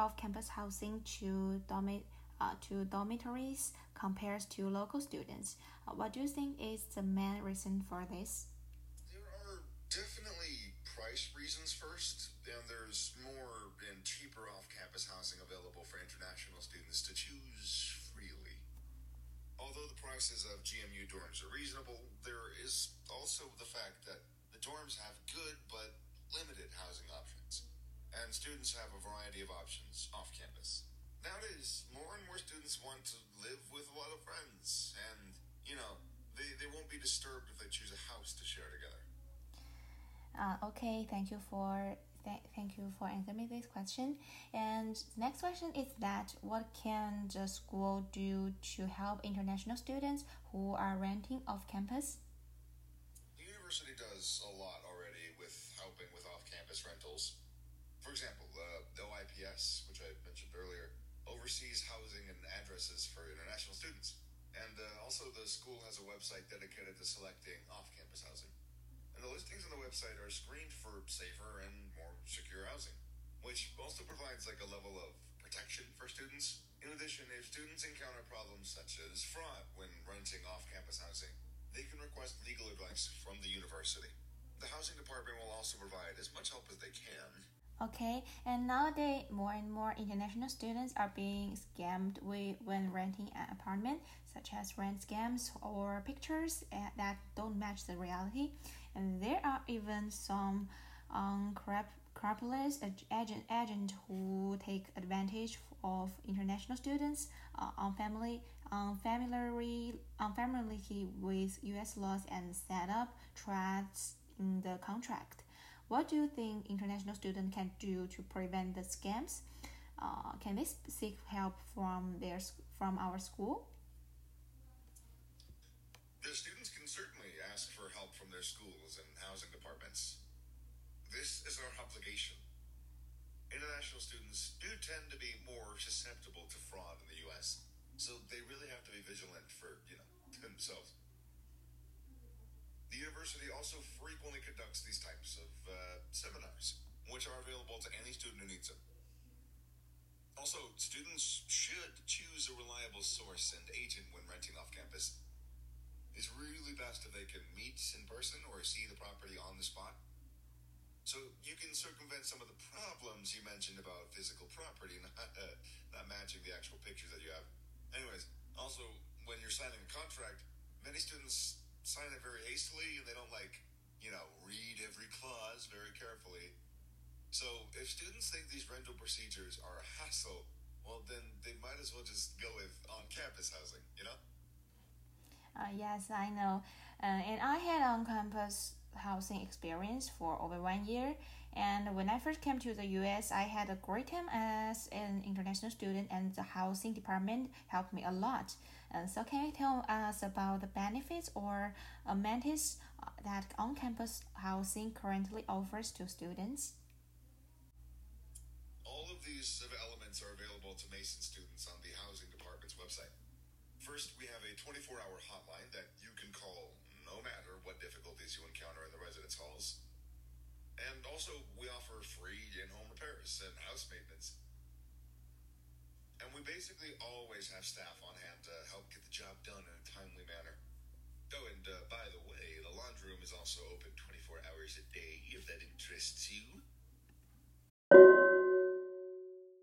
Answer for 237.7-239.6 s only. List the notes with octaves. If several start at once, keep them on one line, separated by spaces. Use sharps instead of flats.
F#4 C#5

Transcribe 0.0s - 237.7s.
off-campus housing to dormi- uh, to dormitories compared to local students. Uh, what do you think is the main reason for this? Definitely price reasons first, and there's more and cheaper off-campus housing available for international students to choose freely. Although the prices of GMU dorms are reasonable, there is also the fact that the dorms have good but limited housing options, and students have a variety of options off campus. Nowadays, more and more students want to live with a lot of friends, and, you know, they, they won't be disturbed if they choose a house to share together. Uh, okay, thank you for th- thank you for answering this question. And next question is that what can the school do to help international students who are renting off campus? The university does a lot already with helping with off-campus rentals. For example, uh, the OIPS, which I mentioned earlier, oversees housing and addresses for international students. And uh, also, the school has a website dedicated to selecting off-campus housing. And the listings on the website are screened for safer and more secure housing, which also provides like a level of protection for students. In addition, if students encounter problems such as fraud when renting off-campus housing, they can request legal advice from the university. The housing department will also provide as much help as they can. Okay, and nowadays more and more international students are being scammed with, when renting an apartment, such as rent scams or pictures uh, that don't match the reality. And there are even some unscrupulous agent, agent who take advantage of international students uh, unfamiliar, unfamiliar, unfamiliarity with U.S. laws and set up traps in the contract. What do you think international students can do to prevent the scams? Uh, can they seek help from their from our school? The students can certainly ask for help from their schools and housing departments. This is our obligation. International students do tend to be more susceptible to fraud in the U.S., so they really have to be vigilant for, you know, themselves. The university also frequently conducts these types of uh, seminars, which are available to any student who needs them. Also, students should choose a reliable source and agent when renting off campus. It's really best if they can meet in person or see the property on the spot. So you can circumvent some of the problems you mentioned about physical property not, uh, not matching the actual pictures that you have. Anyways, also, when you're signing a contract, many students sign it very hastily and they don't like, you know, read every clause very carefully. So if students think these rental procedures are a hassle, well, then they might as well just go with on campus housing, you know? Uh, yes, I know. Uh, and I had on campus housing experience for over one year. And when I first came to the US, I had a great time as an international student, and the housing department helped me a lot. And so, can you tell us about the benefits or amenities uh, that on campus housing currently offers to students? All of these elements are available to Mason students on the housing department's website. First, we have a 24 hour hotline that you can call no matter what difficulties you encounter in the residence halls. And also, we offer free in home repairs and house maintenance. And we basically always have staff on hand to help get the job done in a timely manner. Oh, and uh, by the way, the laundry room is also open 24 hours a day if that interests you.